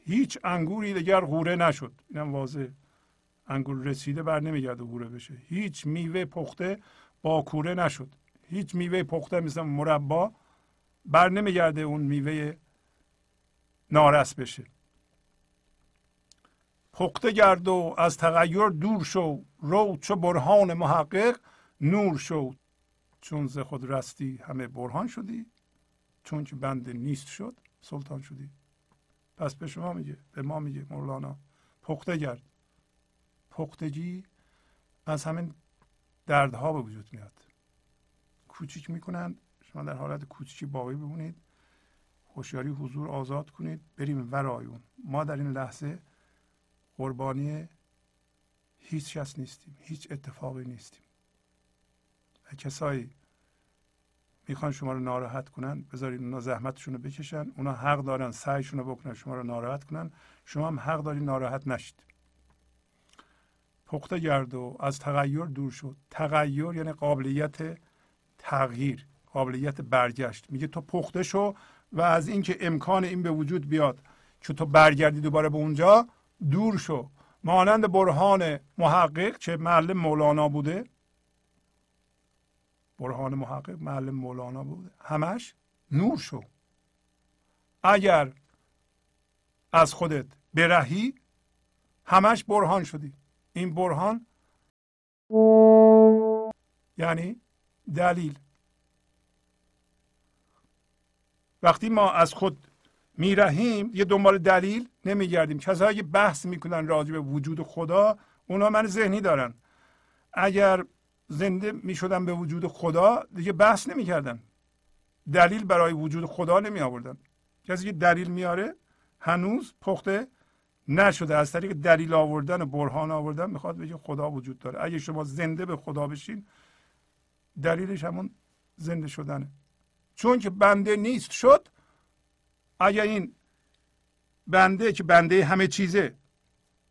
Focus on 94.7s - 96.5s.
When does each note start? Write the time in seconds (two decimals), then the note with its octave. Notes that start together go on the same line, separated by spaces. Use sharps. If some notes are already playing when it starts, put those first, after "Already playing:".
95.33 A3